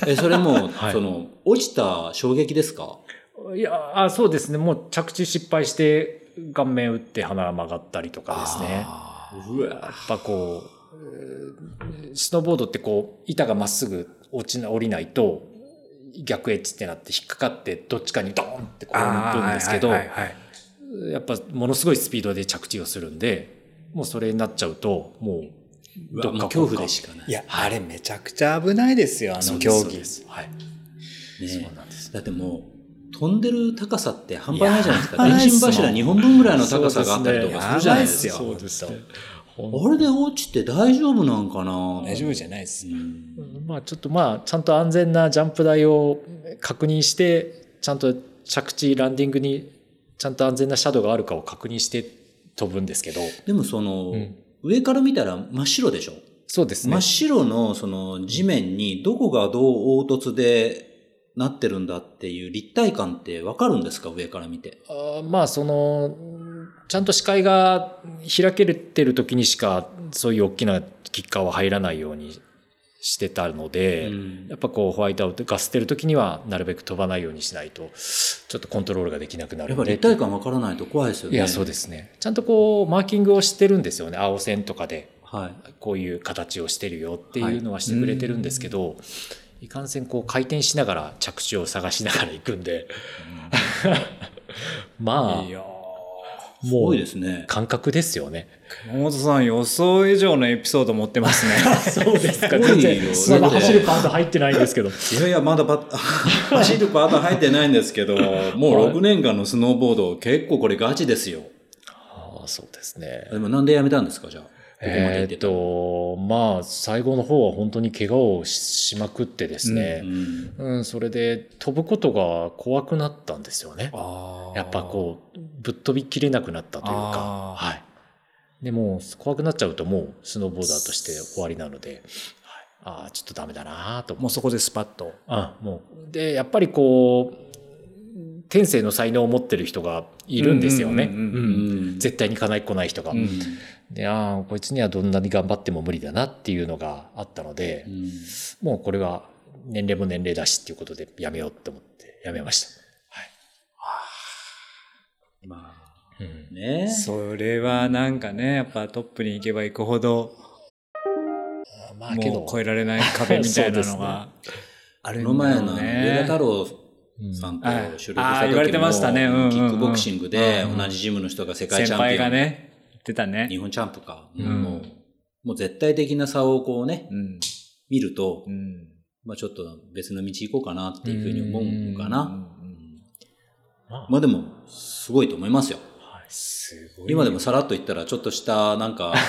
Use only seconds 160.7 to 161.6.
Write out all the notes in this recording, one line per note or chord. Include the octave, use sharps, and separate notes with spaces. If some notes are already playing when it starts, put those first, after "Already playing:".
D#5
G4
D#4
F5